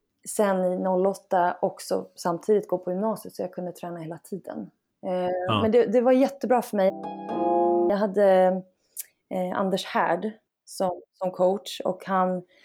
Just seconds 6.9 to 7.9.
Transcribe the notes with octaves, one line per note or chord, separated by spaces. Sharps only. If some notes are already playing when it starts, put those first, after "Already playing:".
Already playing: G2 E3 G3
G#5
A#2 F3 G#3 G#5